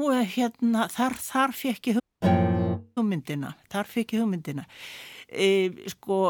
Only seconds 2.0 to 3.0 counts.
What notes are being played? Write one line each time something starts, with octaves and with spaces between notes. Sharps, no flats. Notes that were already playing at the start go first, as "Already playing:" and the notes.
F#2 A2 F3 A#3 C#5 G5